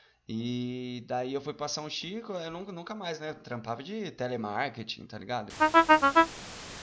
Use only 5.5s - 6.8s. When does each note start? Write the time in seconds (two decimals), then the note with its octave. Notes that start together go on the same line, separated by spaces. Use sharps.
5.61 D#4
5.75 E4
5.90 D#4
6.03 C#4
6.16 E4